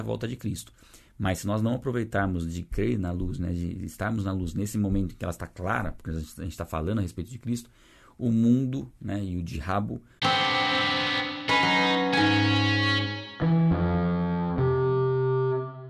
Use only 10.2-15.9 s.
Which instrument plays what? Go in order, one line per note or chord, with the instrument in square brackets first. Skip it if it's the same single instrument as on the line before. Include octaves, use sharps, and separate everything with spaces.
[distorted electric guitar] B3 G4 [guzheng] C4 D4
[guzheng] C#4 B4 [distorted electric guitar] D#4
[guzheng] F#3
[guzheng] G#2 G#5 [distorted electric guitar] C#4
[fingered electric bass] E3
F2
C3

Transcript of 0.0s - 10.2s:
volta de Cristo. Mas se nós não aproveitarmos de crer na luz, né, de estarmos na luz nesse momento em que ela está clara, porque a gente está falando a respeito de Cristo, o mundo né, e o diabo